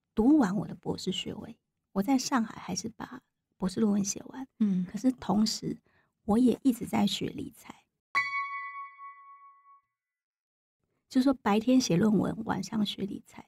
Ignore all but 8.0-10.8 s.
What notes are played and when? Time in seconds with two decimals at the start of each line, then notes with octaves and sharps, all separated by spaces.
8.15 C#6 B6 C#7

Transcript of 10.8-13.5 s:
就是说白天写论文，晚上学理财。